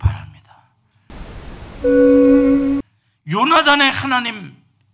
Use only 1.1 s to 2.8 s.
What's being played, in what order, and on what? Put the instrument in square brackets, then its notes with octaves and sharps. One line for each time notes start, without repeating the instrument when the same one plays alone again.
[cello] C#4 [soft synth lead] B4